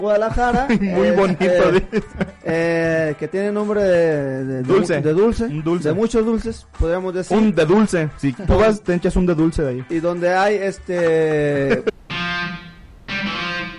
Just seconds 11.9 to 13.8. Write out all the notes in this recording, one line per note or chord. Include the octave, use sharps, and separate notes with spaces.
F3
G3
E3
F3